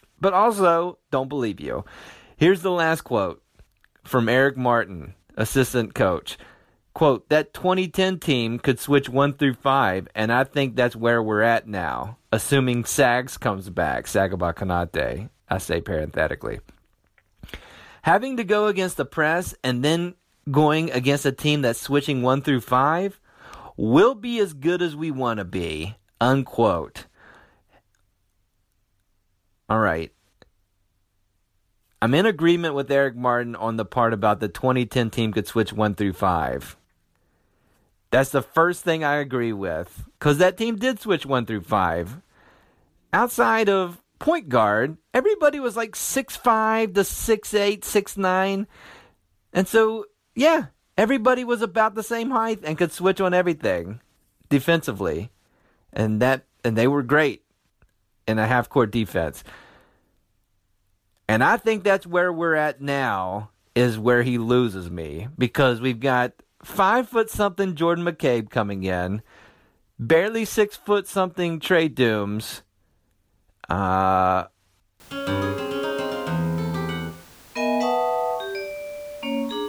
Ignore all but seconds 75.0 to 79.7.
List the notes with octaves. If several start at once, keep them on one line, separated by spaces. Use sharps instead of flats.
C#4
G2
G#4
C4
C#4
D#4
C4
F4
E2
A4
G4
F#5
B3 A#4 D#5 E5 G#5
B4 E5 F#5 A5 C#6 D#6
G4
D5
A#3 C#4 C#5
D4 G#4 A#5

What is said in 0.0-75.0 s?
but also don't believe you. Here's the last quote from Erik Martin, assistant coach. Quote, that 2010 team could switch 1 through 5, and I think that's where we're at now, assuming Sags comes back, Sagaba Konate, I say parenthetically. Having to go against the press and then going against a team that's switching 1 through 5 will be as good as we want to be, unquote. All right. I'm in agreement with Erik Martin on the part about the 2010 team could switch 1 through 5. That's the first thing I agree with. Because that team did switch one through five. Outside of point guard, everybody was like six five to six eight, six nine. And so, yeah, everybody was about the same height and could switch on everything defensively. And that and they were great in a half court defense. And I think that's where we're at now is where he loses me because we've got five foot something Jordan McCabe coming in, barely six foot something Trey Doomes, uh,